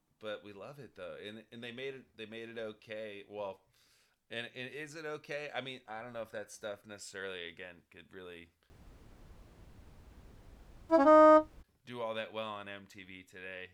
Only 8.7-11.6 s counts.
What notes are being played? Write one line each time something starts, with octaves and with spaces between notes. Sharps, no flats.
E4
C#4
D#4